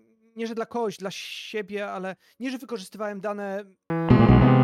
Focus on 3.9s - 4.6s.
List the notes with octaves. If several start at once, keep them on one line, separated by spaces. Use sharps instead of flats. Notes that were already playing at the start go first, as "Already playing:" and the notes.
Already playing: E3
B2 G#3
A#2
B1 B2
C3 B3